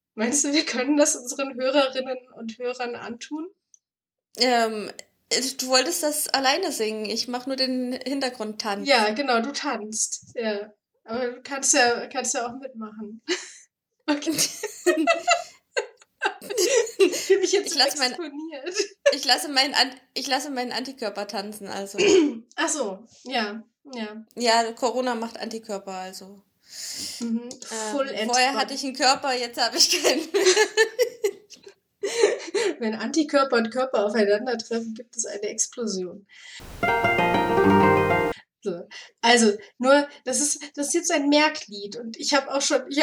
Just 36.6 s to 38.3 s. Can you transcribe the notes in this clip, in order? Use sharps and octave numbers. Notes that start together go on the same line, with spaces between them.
F5
A#3 G5
A#2 F5
F3 D#5
D#4 G5
A#3
G4
G2
A#4
D#3 C5
D#4 D#5
F3 F5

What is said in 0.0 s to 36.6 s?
Meinst du, wir können das unseren Hörerinnen und Hörern antun? Ähm, du wolltest das alleine singen. Ich mache nur den Hintergrundtanz. Ja, genau, du tanzt. Ja. Aber du kannst ja, kannst ja auch mitmachen. Okay. ich fühle mich jetzt ich lasse mein, ich lasse meinen ich lasse meinen Antikörper tanzen, also. Ach so, ja, ja. Ja, Corona macht Antikörper, also. Mhm, ähm, vorher hatte ich einen Körper, jetzt habe ich keinen. Wenn Antikörper und Körper aufeinandertreffen, gibt es eine Explosion.